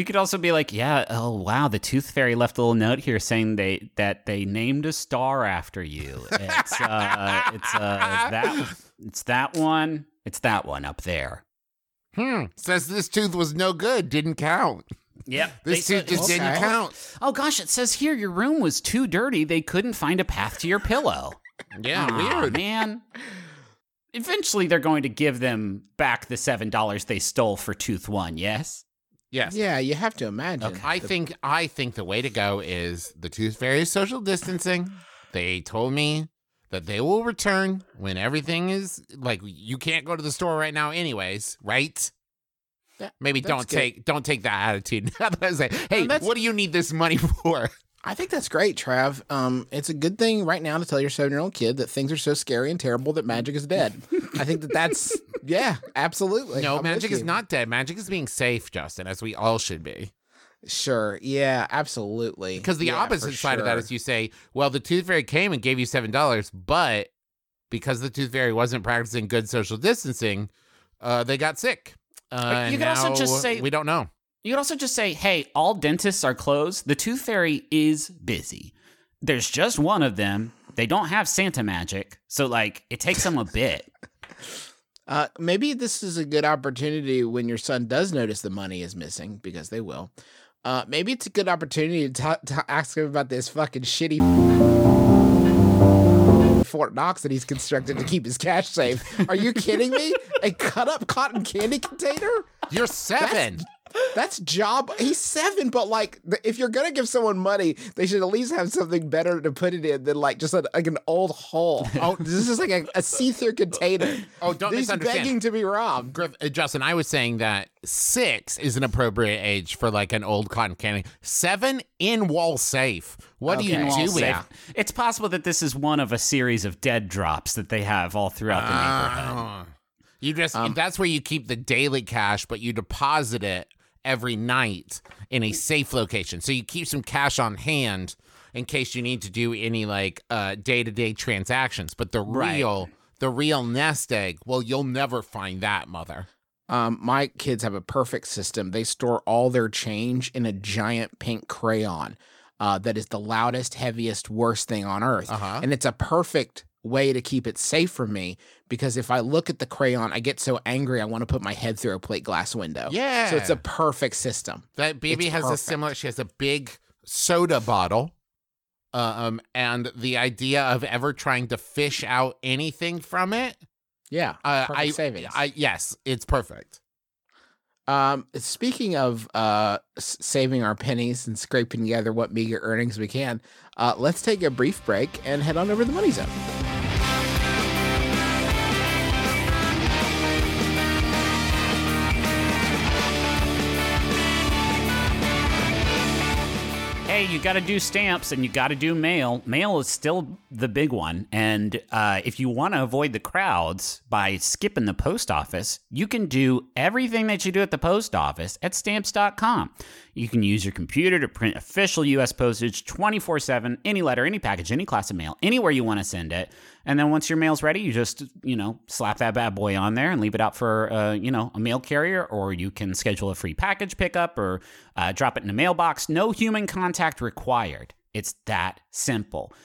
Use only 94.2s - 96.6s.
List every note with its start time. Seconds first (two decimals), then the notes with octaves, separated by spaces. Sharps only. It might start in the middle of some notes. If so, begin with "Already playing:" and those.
Already playing: F2
94.36 A#2 F4
94.60 A#2 D4
94.85 C2
95.08 C2
95.33 F3
95.57 G2
95.80 G2 D4
96.04 F3
96.28 D2 C4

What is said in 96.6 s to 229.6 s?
Fort Knox that he's constructed to keep his cash safe. Are you kidding me? A cut up cotton candy container? You're seven. That's job. He's seven, but like, if you're gonna give someone money, they should at least have something better to put it in than like just a, like an old hole. Oh, this is like a, a see-through container. Oh, don't He's misunderstand. begging to be robbed. Griff, uh, Justin, I was saying that six is an appropriate age for like an old cotton candy. Seven in wall safe. What Okay. are you Well, doing? Safe. It's possible that this is one of a series of dead drops that they have all throughout the neighborhood. Ah. You just that's where you keep the daily cash, but you deposit it every night in a safe location. So you keep some cash on hand in case you need to do any like uh day-to-day transactions. But the Right. real the real nest egg, well, you'll never find that, mother. Um, my kids have a perfect system. They store all their change in a giant pink crayon. Uh, that is the loudest, heaviest, worst thing on earth, Uh-huh. and it's a perfect way to keep it safe for me because if I look at the crayon, I get so angry I want to put my head through a plate glass window. Yeah. so it's a perfect system. That baby It's has a similar. She has a big soda bottle, um, and the idea of ever trying to fish out anything from it, Yeah, uh, I, savings. I yes, it's perfect. Um, speaking of uh, saving our pennies and scraping together what meager earnings we can, uh, let's take a brief break and head on over to the money zone. You got to do stamps and you got to do mail. Mail is still the big one. And uh, if you want to avoid the crowds by skipping the post office, you can do everything that you do at the post office at stamps.com. You can use your computer to print official U.S. postage 24 7, any letter, any package, any class of mail, anywhere you want to send it. And then once your mail's ready, you just, you know, slap that bad boy on there and leave it out for, uh, you know, a mail carrier, or you can schedule a free package pickup or uh, drop it in a mailbox. No human contact required. It's that simple.